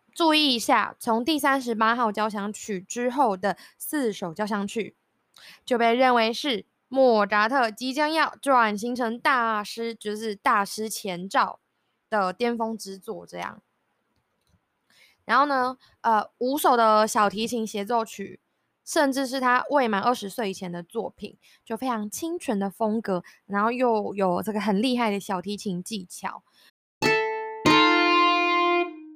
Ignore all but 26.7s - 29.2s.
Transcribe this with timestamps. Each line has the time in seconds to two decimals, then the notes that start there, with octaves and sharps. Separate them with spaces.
27.02 A4 E5 A5
27.66 D#4 F4 A4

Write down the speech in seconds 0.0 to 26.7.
注意一下，从第三十八号交响曲之后的四首交响曲，就被认为是莫扎特即将要转型成大师，就是大师前兆的巅峰之作。这样，然后呢，呃，五首的小提琴协奏曲，甚至是他未满二十岁以前的作品，就非常清纯的风格，然后又有这个很厉害的小提琴技巧。